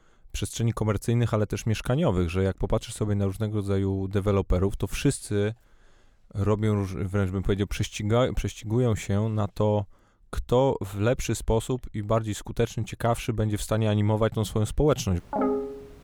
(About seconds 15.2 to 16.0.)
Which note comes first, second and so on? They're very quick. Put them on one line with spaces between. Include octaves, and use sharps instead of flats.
C#4 G#3 C4 G#4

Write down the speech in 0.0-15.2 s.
przestrzeni komercyjnych, ale też mieszkaniowych, że jak popatrzysz sobie na różnego rodzaju deweloperów, to wszyscy robią, wręcz bym powiedział, prześciga, prześcigują się na to, kto w lepszy sposób i bardziej skuteczny, ciekawszy będzie w stanie animować tą swoją społeczność